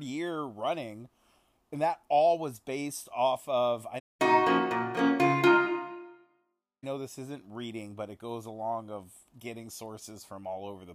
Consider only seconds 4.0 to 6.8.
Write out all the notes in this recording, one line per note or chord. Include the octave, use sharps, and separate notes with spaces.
A#2 D#4 F#4
F3 A#3 C#4
A#2
F3 A#3 C#4
C#3 F4
G#3 D#4 F4